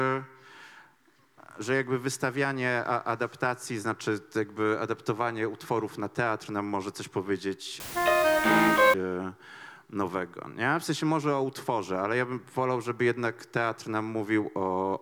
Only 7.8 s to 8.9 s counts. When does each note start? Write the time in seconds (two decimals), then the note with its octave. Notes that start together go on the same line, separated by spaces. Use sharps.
7.96 F4
8.07 D#5
8.24 D#4
8.45 A2 E3 D#4
8.78 C5 C#5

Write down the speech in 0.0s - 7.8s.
y, że jakby wystawianie a, adaptacji, znaczy jakby adaptowanie utworów na teatr nam może coś powiedzieć